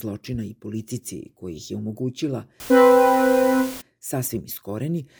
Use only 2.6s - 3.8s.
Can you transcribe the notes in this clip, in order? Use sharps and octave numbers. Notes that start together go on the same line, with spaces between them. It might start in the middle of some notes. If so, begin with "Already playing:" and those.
C4 B4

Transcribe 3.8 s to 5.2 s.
sasvim iskoreni,